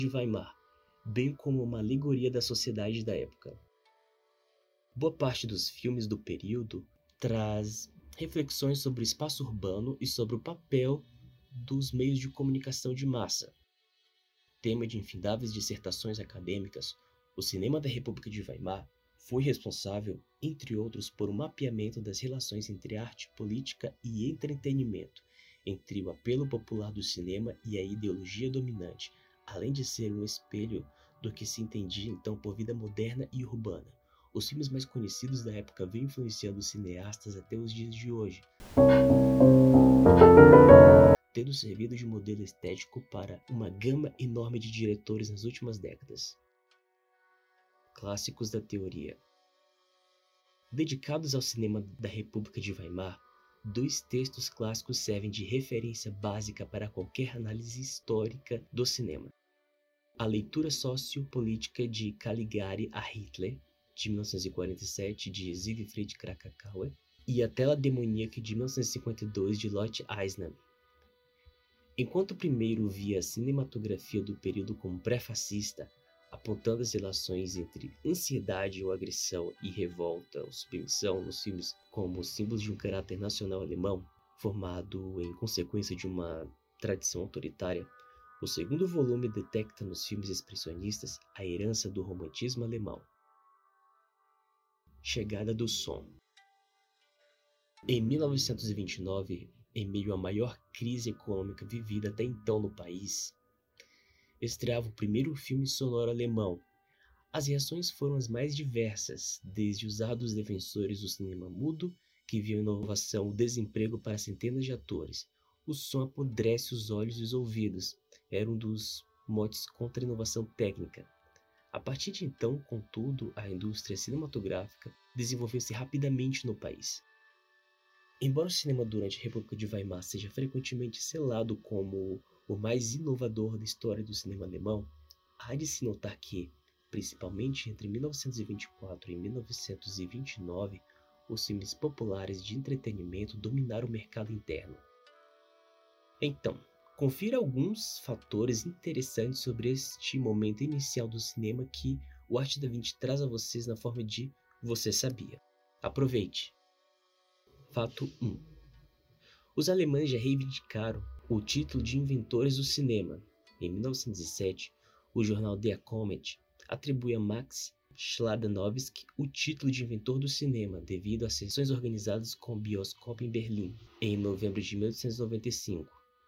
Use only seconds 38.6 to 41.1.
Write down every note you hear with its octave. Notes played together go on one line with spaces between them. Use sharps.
C2 C#5
C2
C3 C5
C2
F2 A#4
A4
D3 A#4
B4
F1 C#5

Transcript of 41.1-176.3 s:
tendo servido de modelo estético para uma gama enorme de diretores nas últimas décadas. Clássicos da teoria. Dedicados ao cinema da República de Weimar, Dois textos clássicos servem de referência básica para qualquer análise histórica do cinema. A leitura sociopolítica de Caligari a Hitler, de 1947, de Siegfried Krakauer, e A Tela Demoníaca, de 1952, de Lot Eisner. Enquanto o primeiro via a cinematografia do período como pré-fascista, apontando as relações entre ansiedade ou agressão e revolta ou submissão nos filmes como símbolos de um caráter nacional alemão, formado em consequência de uma tradição autoritária, o segundo volume detecta nos filmes expressionistas a herança do romantismo alemão. Chegada do som. Em 1929, em meio à maior crise econômica vivida até então no país, estreava o primeiro filme sonoro alemão. As reações foram as mais diversas, desde os árduos defensores do cinema mudo, que viam inovação o desemprego para centenas de atores. O som apodrece os olhos e os ouvidos. Era um dos motes contra a inovação técnica. A partir de então, contudo, a indústria cinematográfica desenvolveu-se rapidamente no país. Embora o cinema durante a República de Weimar seja frequentemente selado como o mais inovador da história do cinema alemão, há de se notar que, principalmente entre 1924 e 1929, os filmes populares de entretenimento dominaram o mercado interno. Então, confira alguns fatores interessantes sobre este momento inicial do cinema que o Arte da Vinci traz a vocês na forma de Você Sabia. Aproveite! Fato 1 Os alemães já reivindicaram o título de inventores do cinema. Em 1907, o jornal Der Comet atribui a Max Schladanowski o título de inventor do cinema devido às sessões organizadas com o Bioscope em Berlim em novembro de 1895.